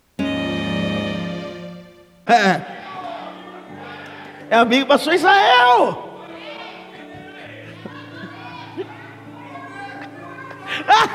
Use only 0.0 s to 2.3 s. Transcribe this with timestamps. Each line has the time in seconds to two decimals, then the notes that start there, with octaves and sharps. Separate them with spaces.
0.19 D#2 G#2 F3 G#3 C#4 D5 D#5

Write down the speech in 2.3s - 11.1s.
É, é amigo do pastor Israel.